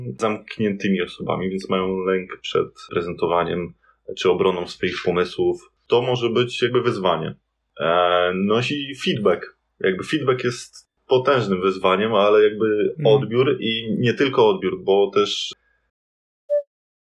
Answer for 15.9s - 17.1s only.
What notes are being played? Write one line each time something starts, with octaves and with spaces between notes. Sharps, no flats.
D5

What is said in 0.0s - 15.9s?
zamkniętymi osobami, więc mają lęk przed prezentowaniem czy obroną swoich pomysłów. To może być jakby wyzwanie. E, no i feedback. Jakby feedback jest potężnym wyzwaniem, ale jakby mm. odbiór i nie tylko odbiór, bo też